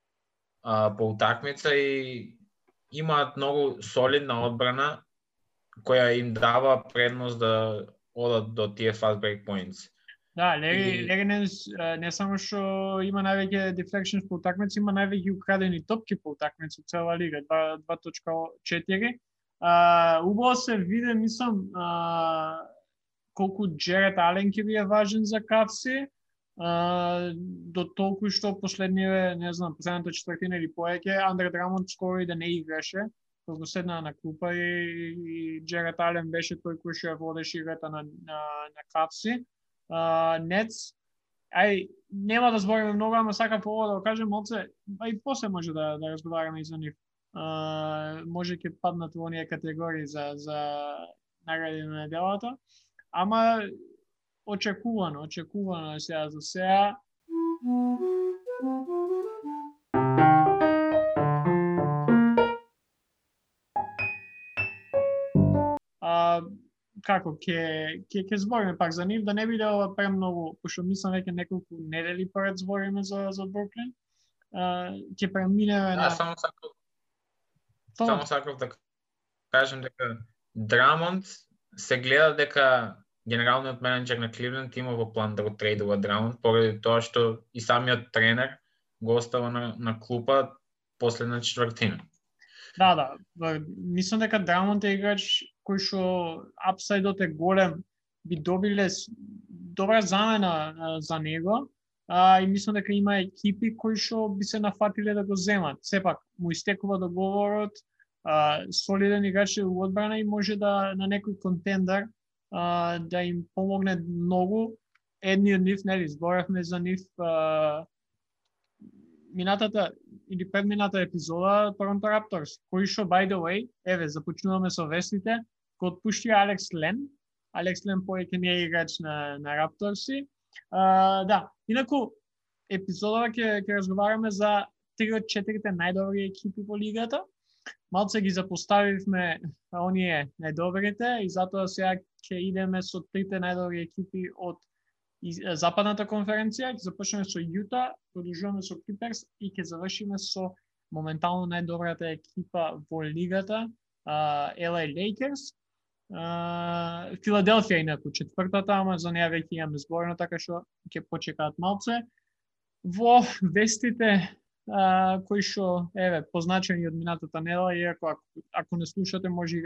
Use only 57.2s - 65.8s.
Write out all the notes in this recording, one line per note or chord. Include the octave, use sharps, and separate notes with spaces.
E4
B3
F#4
B4
C4
F4
F#4
A4
D4
C3
D#3
G4
D#4
D#5
D3
F3
D3
A#3
A#4
G#5
D#7
E7
C#5
G1
D4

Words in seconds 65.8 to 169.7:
А, како ќе ќе ќе збориме пак за нив да не биде ова премногу, пошто мислам веќе неколку недели поред збориме за за Бруклин. А, ќе преминеме да, на само сакав Само сакав да кажем дека Драмонт се гледа дека генералниот менеджер на Кливленд има во план да го трейдува Драмонт, поради тоа што и самиот тренер го остава на, на клупа последна четвртина. Да, да. Мислам дека Драмонт е играч кој што апсайдот е голем, би добиле добра замена за него. А, и мислам дека има екипи кои што би се нафатиле да го земат. Сепак, му истекува договорот, а, солиден играч е у одбрана и може да на некој контендер а, да им помогне многу. Едни од нив, нели, зборавме за нив а, минатата или предмината епизода Торонто Рапторс, кои што, by the way, еве, започнуваме со вестите, кој отпушти Алекс Лен, Алекс Лен повеќе не е играч на, на Рапторси. А, да, инаку, епизодава ќе, ќе разговараме за три од четирите најдобри екипи во лигата. Малце ги запоставивме оние најдобрите и затоа сега ќе идеме со трите најдобри екипи од западната конференција, ќе започнеме со Јута, продолжуваме со Клиперс и ќе завршиме со моментално најдобрата екипа во лигата, LA Lakers. Филаделфија инаку четвртата, ама за неа веќе имаме зборено, така што ќе почекаат малце. Во вестите а, кои што еве позначени од минатата недела, иако ако, ако не слушате може и